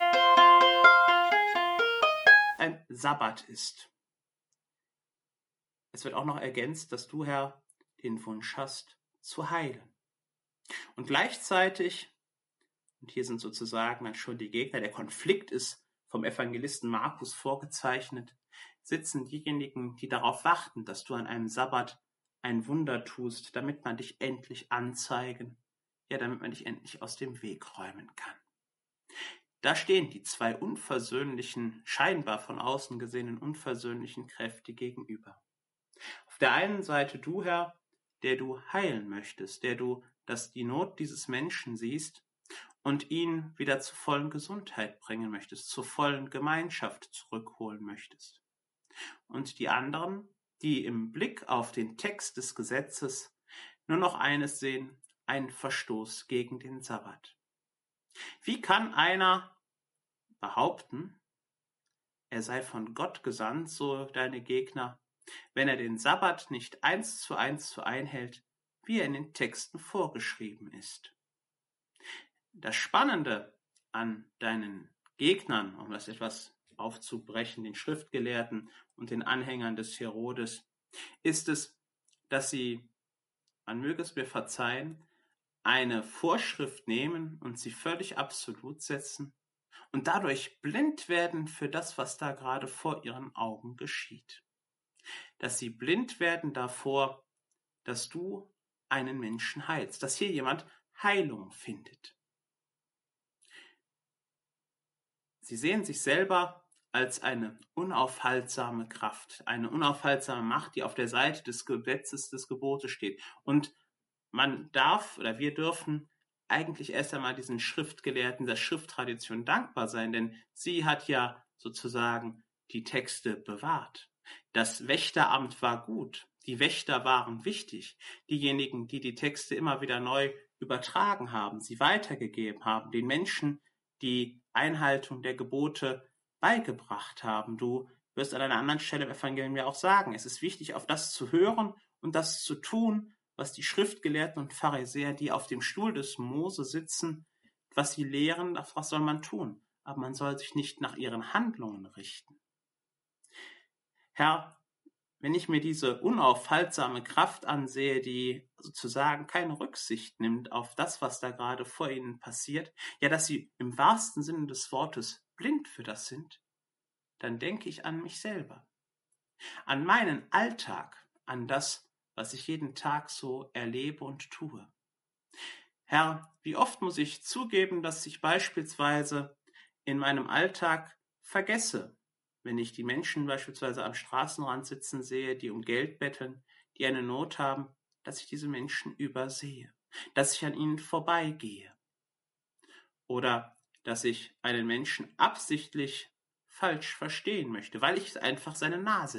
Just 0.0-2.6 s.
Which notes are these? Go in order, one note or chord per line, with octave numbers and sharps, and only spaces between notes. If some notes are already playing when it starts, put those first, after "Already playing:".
Already playing: F4
C5
F4
C5
F5
F4
G#4
F4
A#4
D#5
G#5